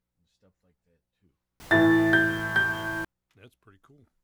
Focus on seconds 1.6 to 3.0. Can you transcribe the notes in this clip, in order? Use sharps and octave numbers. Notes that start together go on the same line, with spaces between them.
A2 E3 A6
G6
G6